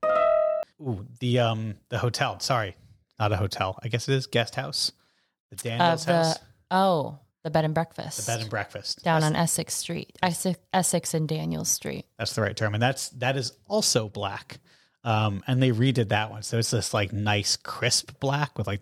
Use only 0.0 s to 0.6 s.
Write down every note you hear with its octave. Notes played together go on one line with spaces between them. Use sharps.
D#5
F5
E5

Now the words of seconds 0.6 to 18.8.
Ooh, the um the hotel. Sorry, not a hotel. I guess it is guest house. The Daniels Of the house, oh, the bed and breakfast. The bed and breakfast. down That's- on Essex Street, Essex, Essex and Daniels Street. That's the right term, and that's that is also black. Um, and they redid that one, so it's this like nice crisp black with like